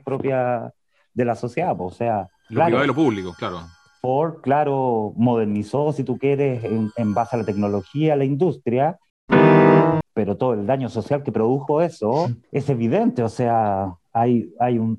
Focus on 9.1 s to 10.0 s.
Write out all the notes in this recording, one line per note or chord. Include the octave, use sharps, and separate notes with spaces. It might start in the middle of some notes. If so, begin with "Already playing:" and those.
D#3 E3 G3 B3 B4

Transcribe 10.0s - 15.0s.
pero todo el daño social que produjo eso es evidente, o sea, hay, hay un,